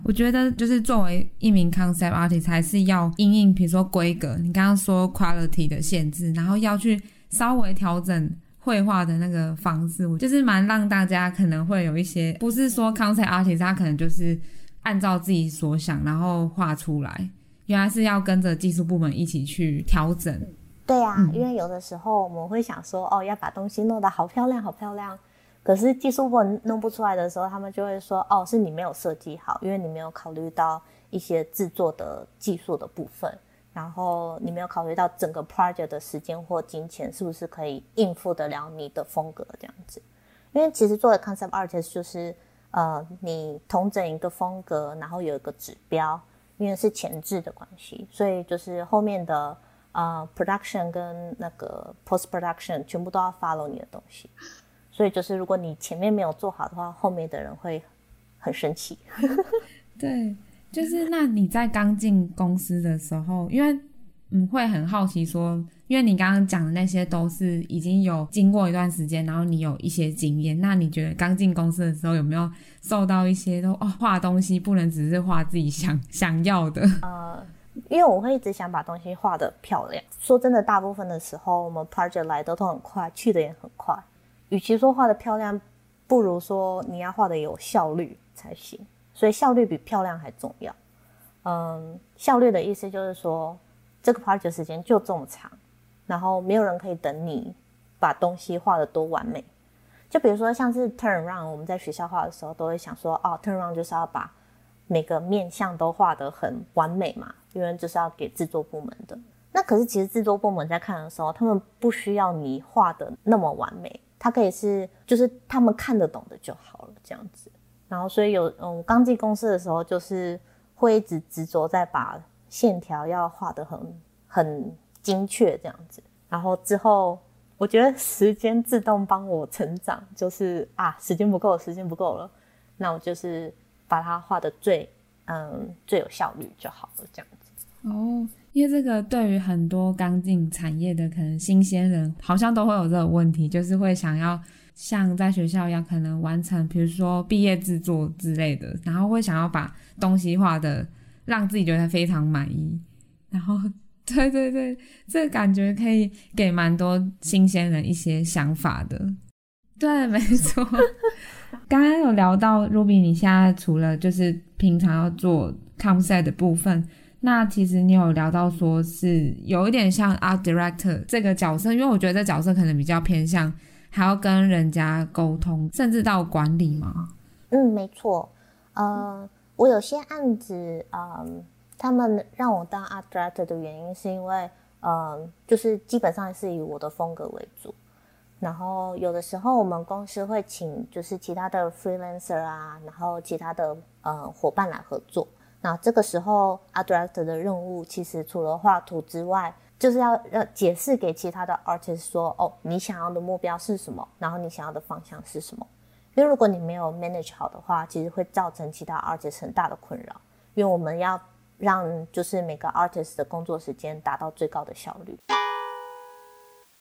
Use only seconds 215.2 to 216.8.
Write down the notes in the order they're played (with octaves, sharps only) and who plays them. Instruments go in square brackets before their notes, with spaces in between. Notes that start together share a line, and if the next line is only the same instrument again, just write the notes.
[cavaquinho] G#4 B4 A#5 D6